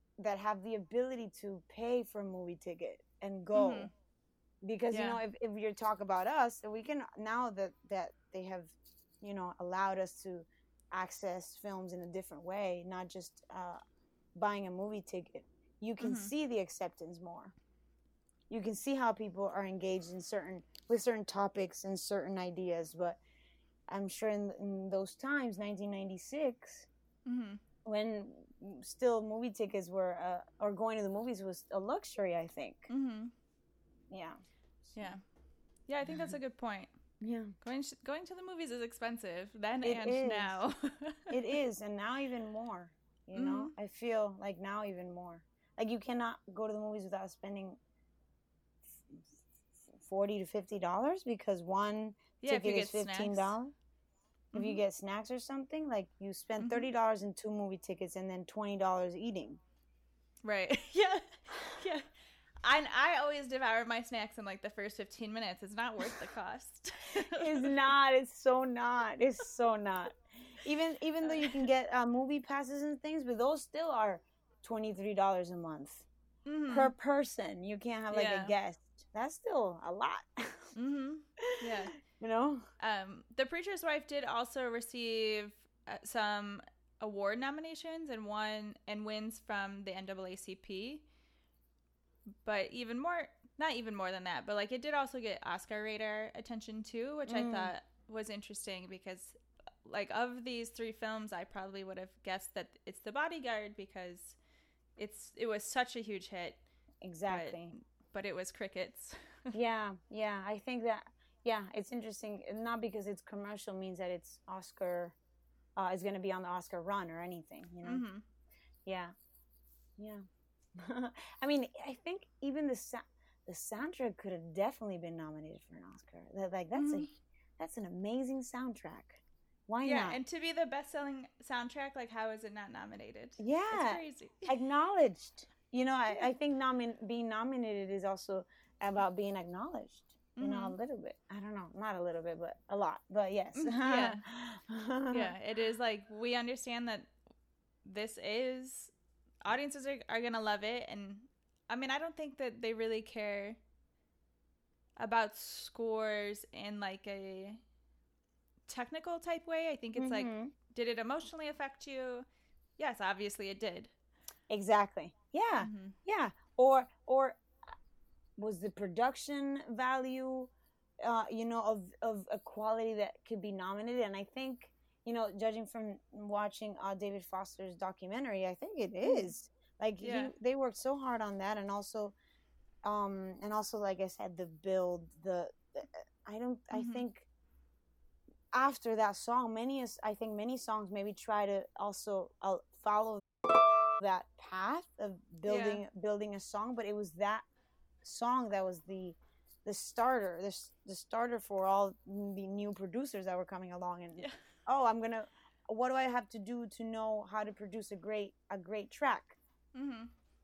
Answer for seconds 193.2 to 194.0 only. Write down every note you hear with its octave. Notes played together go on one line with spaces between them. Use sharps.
D6
E5
D6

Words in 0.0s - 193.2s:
that have the ability to pay for a movie ticket and go Because you know if, if you talk about us we can now that that they have you know allowed us to access films in a different way not just uh, buying a movie ticket you can Mhm. see the acceptance more you can see how people are engaged in certain with certain topics and certain ideas but i'm sure in, in those times 1996 Mhm. when still movie tickets were uh, or going to the movies was a luxury i think Mhm. Yeah Yeah. Yeah, I think that's a good point. yeah Going sh- going to the movies is expensive then It and is. now. it is and now even more you know Mm-hmm. i feel like now even more like you cannot go to the movies without spending f- f- 40 to 50 dollars because one yeah, ticket is 15 snacks. dollars if you Mhm. get snacks or something like you spend Mhm. 30 dollars in two movie tickets and then 20 dollars eating Right. yeah. Yeah. I I always devour my snacks in like the first 15 minutes. It's not worth the cost. it's not it's so not it's so not even even though you can get uh, movie passes and things but those still are $23 a month Mhm. per person you can't have like Yeah. a guest that's still a lot mm-hmm. Yeah. you know Um, the Preacher's Wife did also receive uh, some award nominations and won and wins from the NAACP. But even more, not even more than that, but like it did also get Oscar radar attention too, which I Mm. thought was interesting because, like, of these three films, I probably would have guessed that it's The Bodyguard because it's it was such a huge hit, exactly but it was crickets. yeah yeah i think that yeah it's interesting not because it's commercial means that it's oscar uh, is going to be on the oscar run or anything you know hmm yeah yeah i mean i think even the sa- the soundtrack could have definitely been nominated for an oscar. Like that's a mm-hmm. that's an amazing soundtrack. Why Yeah, not? and to be the best-selling soundtrack, like how is it not nominated? It's yeah. crazy. acknowledged. You know i, I think nomin- being nominated is also about being acknowledged you know a mm-hmm. little bit. I don't know not a little bit but a lot but yes. Mm, yeah. yeah, it is like we understand that this is audiences are, are gonna love it, and I mean I don't think that they really care about scores in like a technical type way. I think it's like, Mhm. did it emotionally affect you? Yes, obviously it did. exactly yeah Mhm. yeah or or was the production value uh you know of of a quality that could be nominated and i think you know judging from watching uh david foster's documentary i think it is like Mm-hmm. Yeah. he, they worked so hard on that and also um and also like i said the build the, the i don't i Mhm. think after that song many is i think many songs maybe try to also uh, follow